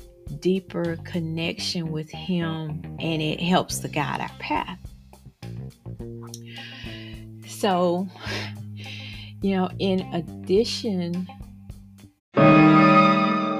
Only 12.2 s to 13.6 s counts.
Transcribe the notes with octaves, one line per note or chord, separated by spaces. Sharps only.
D#3 G3 A3 C#5 D#6